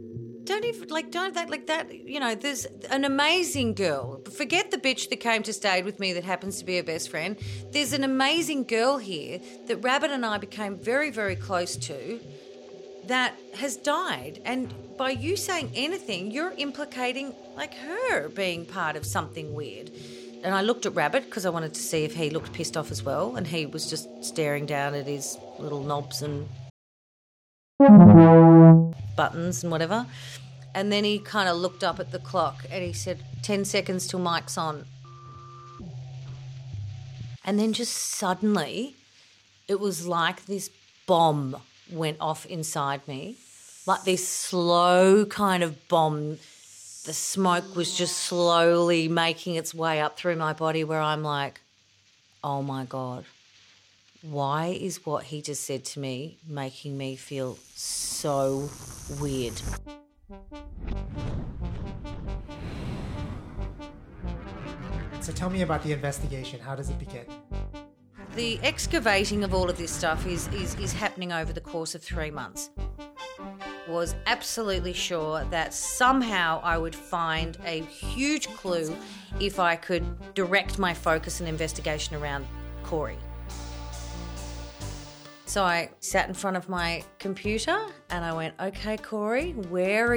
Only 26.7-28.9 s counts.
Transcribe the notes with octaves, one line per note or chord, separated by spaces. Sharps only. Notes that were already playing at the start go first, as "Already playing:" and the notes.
C#4
G#3
F3
G#2
E3